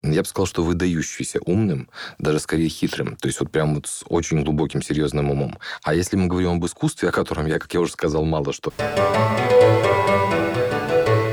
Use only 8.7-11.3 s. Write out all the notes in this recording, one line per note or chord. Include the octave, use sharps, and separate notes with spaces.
D2 D3
G2 G3
A2 A3
B2 B3
B3
A2 A3
G2 G3
G2 G3
E2 E3
B2
D2 D3
E2 E3
A2 A3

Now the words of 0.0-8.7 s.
Я бы сказал, что выдающийся умным, даже скорее хитрым. То есть вот прям вот с очень глубоким, серьезным умом. А если мы говорим об искусстве, о котором я, как я уже сказал, мало что